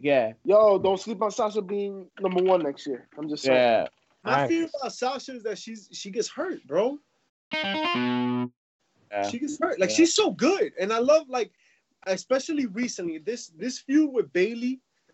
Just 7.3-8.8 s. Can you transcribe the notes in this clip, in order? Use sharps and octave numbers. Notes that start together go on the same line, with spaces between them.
D#4
G3
D#4
F4
B2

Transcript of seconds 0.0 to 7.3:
Yeah, Yo, don't sleep on Sasha being number one next year. I'm just saying. yeah. My Nice. fear about Sasha is that she's she gets hurt, bro.